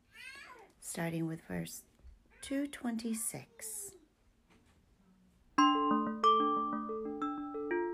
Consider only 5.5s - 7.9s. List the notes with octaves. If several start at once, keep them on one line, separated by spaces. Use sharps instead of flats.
D4 C6
A4
A3
A3
A4 D6
D4
A3
A3
A4
D4
D4 E6
D4
A4
F4